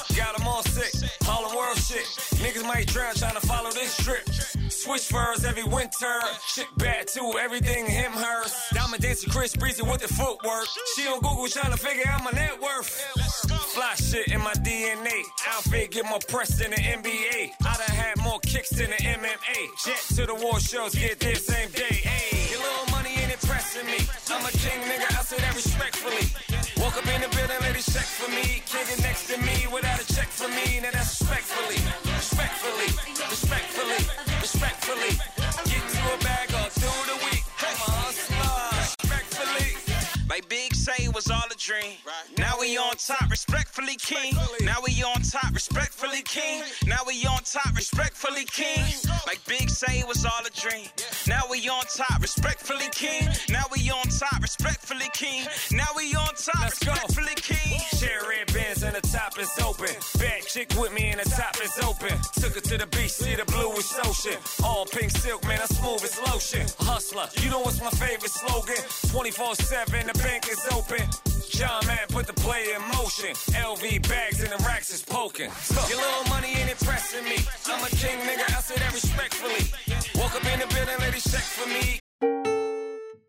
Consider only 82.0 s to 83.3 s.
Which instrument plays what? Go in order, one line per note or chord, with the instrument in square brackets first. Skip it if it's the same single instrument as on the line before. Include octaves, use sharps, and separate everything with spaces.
[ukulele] C#4 A#4 G5
[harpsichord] A4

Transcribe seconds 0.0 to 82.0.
got them all sick, all the world shit. Niggas might drown trying to follow this trip. Switch furs every winter, chick bad too, everything him, hers. Diamond dancing Chris Breezy with the footwork. She on Google trying to figure out my net worth. Fly shit in my DNA, outfit get more press than the NBA. I done had more kicks than the MMA. Jet to the war shows, get there same day. Ayy, your little money impressing me. I'm a king, nigga, I say that respectfully. Woke up in the building, lady, check for me. Kicking next to me without a check for me. Now that's respectfully, respectfully, respectfully, respectfully. Get to a bag or do the weed. Dream. Now we on top, respectfully king. Now we on top, respectfully king. Now we on top, respectfully king. Like Big say it was all a dream. Now we on top, respectfully king. Now we on top, respectfully king. Now we on top, Let's go. respectfully king. Share red bands and the top is open. Bad chick with me and the top is open. Took her to the beach, see the bluish ocean. All pink silk, man, I'm smooth as lotion. Hustler, you know what's my favorite slogan? 24 7, the bank is open. John man put the play in motion. LV bags and the racks is poking. Your little money ain't impressing me. I'm a king, nigga, I say that respectfully. Woke up in the building, ladies check for me.